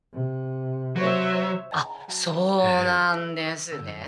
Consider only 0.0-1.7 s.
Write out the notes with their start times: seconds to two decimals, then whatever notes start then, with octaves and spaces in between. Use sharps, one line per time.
0.13 C3
0.96 F#3 C5 C#5 E5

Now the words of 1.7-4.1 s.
あそうなんですね。